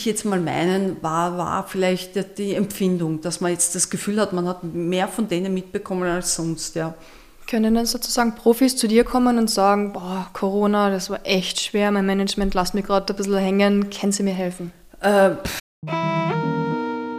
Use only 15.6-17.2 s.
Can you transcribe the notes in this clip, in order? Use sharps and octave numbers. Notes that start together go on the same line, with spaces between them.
D#3
E3 E4
D#3 G3
E3
D#3 A#4
A#3 C#4
B3 D#4